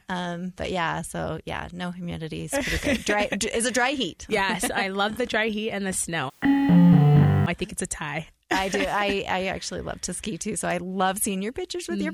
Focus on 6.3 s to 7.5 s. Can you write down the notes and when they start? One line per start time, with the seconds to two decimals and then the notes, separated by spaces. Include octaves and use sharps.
6.45 C#4
6.69 F3
6.92 D3
7.16 G2